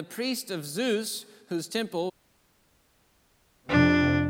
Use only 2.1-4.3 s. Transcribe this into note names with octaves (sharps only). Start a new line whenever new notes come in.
F2 C3 D4